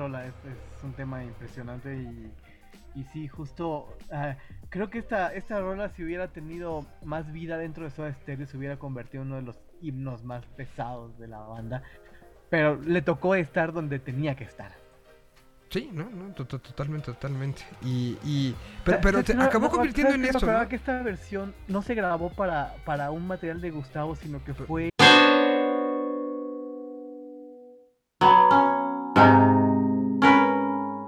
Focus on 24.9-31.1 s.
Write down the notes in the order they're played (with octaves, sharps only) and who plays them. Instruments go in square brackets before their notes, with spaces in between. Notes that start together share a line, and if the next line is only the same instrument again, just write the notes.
[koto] B3 D4 F#4 C5 C#5
[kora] F#3 B3
C#4
G#2 C3 D#4
C#4 A#4 B4